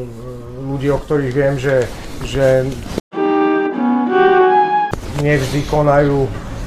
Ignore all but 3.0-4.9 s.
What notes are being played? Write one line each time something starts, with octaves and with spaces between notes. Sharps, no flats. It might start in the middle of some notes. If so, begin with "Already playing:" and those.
D#4 G4
B3 C#4
F#4 G4
G#5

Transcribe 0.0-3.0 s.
ľudí, o ktorých viem, že, že